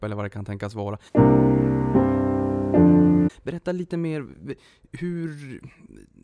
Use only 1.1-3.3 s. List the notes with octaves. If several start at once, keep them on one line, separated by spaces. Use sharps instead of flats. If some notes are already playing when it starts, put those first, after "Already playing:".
C2 C3 A#3 D4
G2 G3 C4
F2 D3 F3 D4